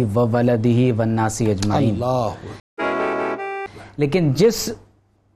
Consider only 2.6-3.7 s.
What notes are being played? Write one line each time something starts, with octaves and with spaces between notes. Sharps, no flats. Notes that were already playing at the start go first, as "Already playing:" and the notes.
B2 G#3 C#4 E4 G#4 A#4
G4 A4
G4 A4
G4